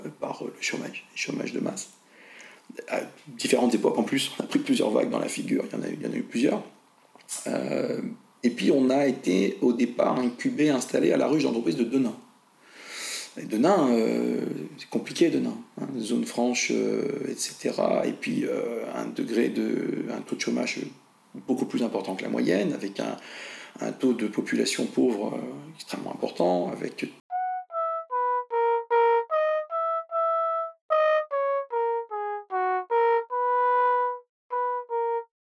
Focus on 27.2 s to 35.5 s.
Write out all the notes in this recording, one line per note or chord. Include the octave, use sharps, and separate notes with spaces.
F#5
E5
B4
A#4
A#4
D#5
E5
E5
D#5
C#5
A#4
G#4
F#4
A#4
B4
B4
A#4